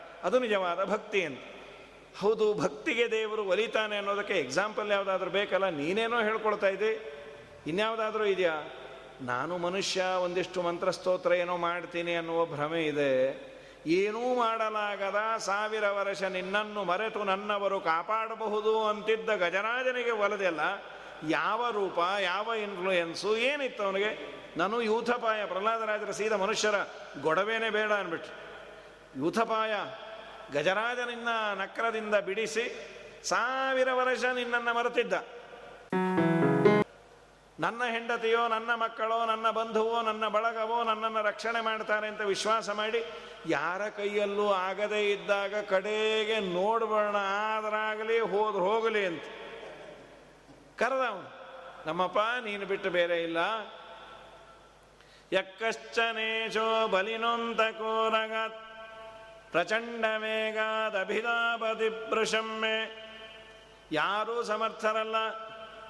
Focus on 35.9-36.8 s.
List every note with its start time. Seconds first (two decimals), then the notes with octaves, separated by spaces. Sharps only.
35.92 F#3
36.17 E3
36.42 C#3
36.65 G#3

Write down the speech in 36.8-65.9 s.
ನನ್ನ ಹೆಂಡತಿಯೋ, ನನ್ನ ಮಕ್ಕಳೋ, ನನ್ನ ಬಂಧುವೋ, ನನ್ನ ಬಳಗವೋ ನನ್ನನ್ನು ರಕ್ಷಣೆ ಮಾಡ್ತಾರೆ ಅಂತ ವಿಶ್ವಾಸ ಮಾಡಿ, ಯಾರ ಕೈಯಲ್ಲೂ ಆಗದೇ ಇದ್ದಾಗ ಕಡೆಗೆ ನೋಡ್ಬೋಣ ಆದರಾಗಲಿ ಹೋದ್ರೆ ಹೋಗಲಿ ಅಂತ. ಕರೆದ ನಮ್ಮಪ್ಪ, ನೀನು ಬಿಟ್ಟು ಬೇರೆ ಇಲ್ಲ. ಯಕ್ಕಶ್ಚನೇಶೋ ಬಲಿನೊಂತ ಕೋರಗ ಪ್ರಚಂಡ ವೇಗಾದಭಿದಾಪತಿ ಪೃಷಮ್ಮೆ ಯಾರೂ ಸಮರ್ಥರಲ್ಲ.